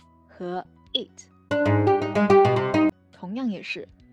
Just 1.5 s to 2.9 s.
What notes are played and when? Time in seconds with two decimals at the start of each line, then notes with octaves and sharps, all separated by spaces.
1.51 D4
1.66 G#2
1.87 G4
2.02 D#4
2.15 G#3
2.30 G4
2.45 B2
2.56 C3
2.74 D#4